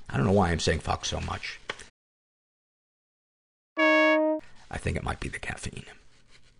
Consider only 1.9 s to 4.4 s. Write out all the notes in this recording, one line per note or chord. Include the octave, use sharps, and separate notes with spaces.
D#4 C#5